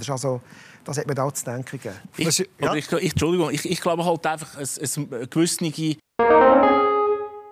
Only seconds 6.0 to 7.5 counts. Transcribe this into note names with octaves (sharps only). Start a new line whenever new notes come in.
A#3
D#4
C4
C#4
G#4